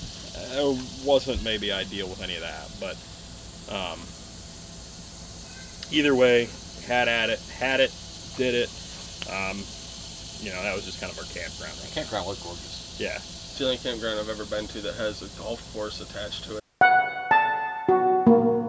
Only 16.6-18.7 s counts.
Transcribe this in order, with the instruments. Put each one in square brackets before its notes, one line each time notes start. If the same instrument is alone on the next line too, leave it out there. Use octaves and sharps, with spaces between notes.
[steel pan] F#5
A5
F#4
A#3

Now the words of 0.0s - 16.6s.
uh, wasn't maybe ideal with any of that but um, either way had at it had it did it um, you know that was just kind of our campground right campground was gorgeous. yeah It's the only campground I've ever been to that has a golf course attached to